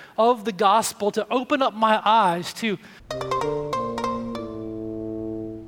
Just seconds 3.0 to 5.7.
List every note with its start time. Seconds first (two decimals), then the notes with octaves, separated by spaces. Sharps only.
3.11 C3 D#5
3.21 D5
3.31 C5
3.41 D3 A#4
3.73 A#2 C5
3.98 A#4
4.04 C5
4.35 A2 D5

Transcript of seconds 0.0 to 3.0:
of the gospel to open up my eyes to